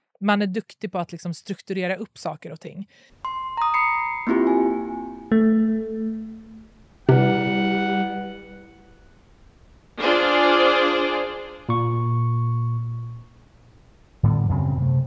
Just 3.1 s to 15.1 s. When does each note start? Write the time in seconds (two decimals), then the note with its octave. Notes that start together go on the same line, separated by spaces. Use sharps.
3.25 C6
3.57 A#5 D#6
3.74 B5 C7 C#7
4.27 A#3 C4 E4 F4 G4
4.47 G#5
5.32 A3
7.09 C3 G3 E4 B4 F#5
10.01 D4 F4 G#4 C5 D5
11.69 A#2 C#6
14.23 A2 D3 G3 B3
14.49 F#2 C#3 B3 C4
14.77 C3 A3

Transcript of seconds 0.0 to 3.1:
Man är duktig på att liksom strukturera upp saker och ting.